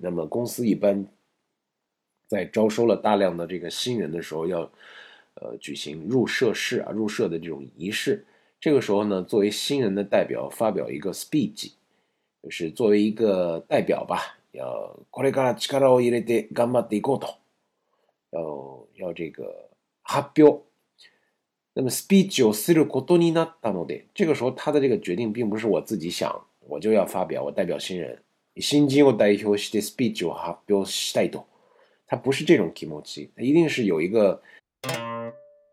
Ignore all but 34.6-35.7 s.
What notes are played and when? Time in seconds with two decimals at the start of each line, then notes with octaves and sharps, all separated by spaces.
34.84 C3
34.89 E3
34.94 A#2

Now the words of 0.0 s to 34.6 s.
那么公司一般在招收了大量的这个新人的时候要。呃，举行入社式啊，入社的这种仪式，这个时候呢，作为新人的代表发表一个 speech，就是作为一个代表吧，要これから力を入れて、頑張っていくと，呃，要这个发表。那么 speech をすることになったので，这个时候他的这个决定并不是我自己想，我就要发表，我代表新人。新人を代表して speech を発表したいと，他不是这种気持ち，他一定是有一个。